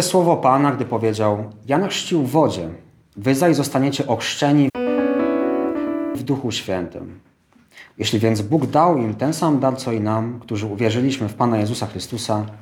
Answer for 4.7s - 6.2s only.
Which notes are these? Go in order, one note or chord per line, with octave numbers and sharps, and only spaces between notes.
B3
D4
C#4
E4
F#4
E4
D4
E4